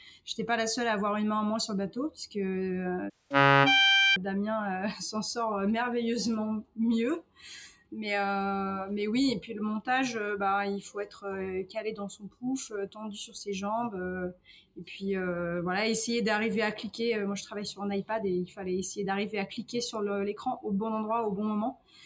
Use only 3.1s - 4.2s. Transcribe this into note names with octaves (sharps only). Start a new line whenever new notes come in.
C#3
G5